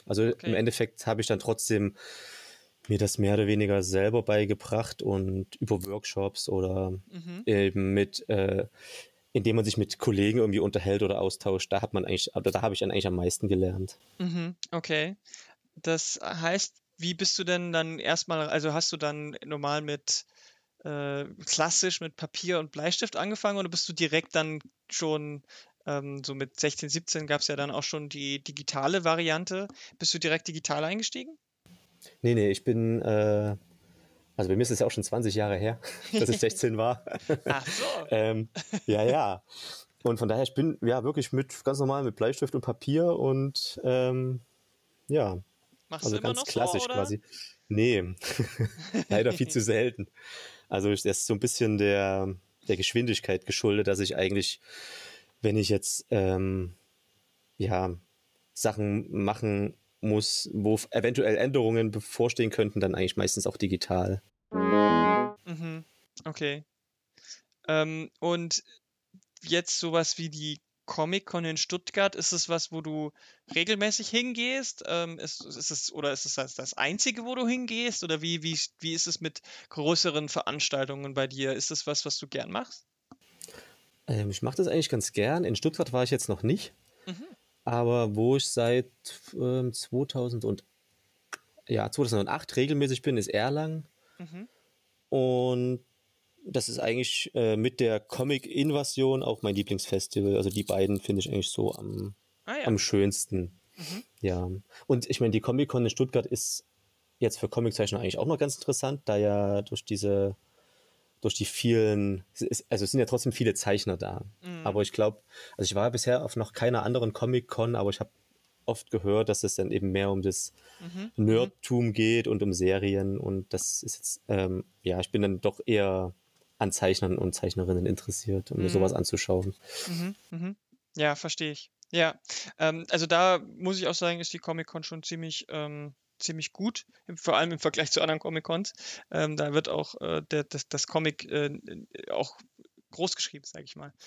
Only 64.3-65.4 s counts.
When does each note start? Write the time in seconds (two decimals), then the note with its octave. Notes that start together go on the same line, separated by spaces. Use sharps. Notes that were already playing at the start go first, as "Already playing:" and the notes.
64.53 F#2 G#3
64.71 G#2
64.89 E2
65.06 F#2
65.15 B2